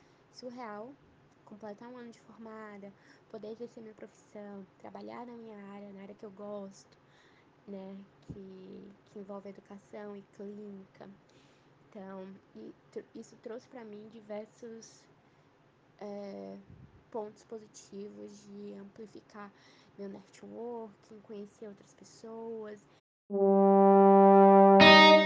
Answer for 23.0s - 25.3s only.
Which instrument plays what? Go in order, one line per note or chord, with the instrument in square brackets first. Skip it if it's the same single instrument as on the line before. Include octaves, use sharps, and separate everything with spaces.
[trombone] G3
[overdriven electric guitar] D#4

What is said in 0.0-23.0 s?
surreal completar um ano de formada, poder exercer minha profissão, trabalhar na minha área, na área que eu gosto, né, que, que envolve educação e clínica. Então, e, isso trouxe para mim diversos é, pontos positivos de amplificar meu networking, conhecer outras pessoas,